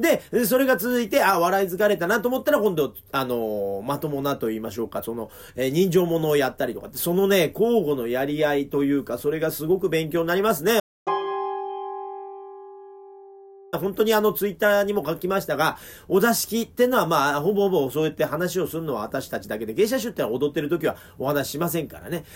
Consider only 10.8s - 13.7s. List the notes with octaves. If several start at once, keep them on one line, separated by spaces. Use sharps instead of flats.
G4 G#5 C6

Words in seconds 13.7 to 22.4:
本当にあの、ツイッターにも書きましたが、お座敷ってのはまあ、ほぼほぼそうやって話をするのは私たちだけで、芸者集って踊ってる時はお話しませんからね。